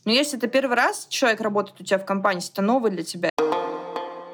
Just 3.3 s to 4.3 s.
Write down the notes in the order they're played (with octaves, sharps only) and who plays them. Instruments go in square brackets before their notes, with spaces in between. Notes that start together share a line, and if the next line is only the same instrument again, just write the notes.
[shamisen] D#3
F3
F3